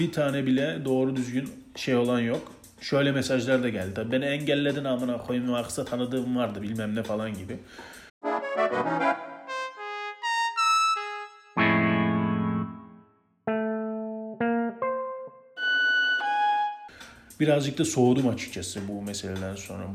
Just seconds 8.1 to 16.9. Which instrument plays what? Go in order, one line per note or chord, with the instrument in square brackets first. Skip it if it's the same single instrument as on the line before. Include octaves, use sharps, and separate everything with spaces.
[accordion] A#3 D4 E4 G#4
C#5
A3 F#4 D5 E5
G2 B2 A#3 F#4 B4 D#5
E3 C#4 D#4
C#4 E4 B4 F5 G5
[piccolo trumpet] C5
G#4
A#5
E6
G#4
[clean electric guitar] F2 A2 G#3 C#4 E4
[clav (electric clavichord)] A3
A#3
C5
[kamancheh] F#6
G#5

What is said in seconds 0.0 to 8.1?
Bir tane bile doğru düzgün şey olan yok. Şöyle mesajlar da geldi. Tabii beni engelledin amına koyayım varsa tanıdığım vardı bilmem ne falan gibi.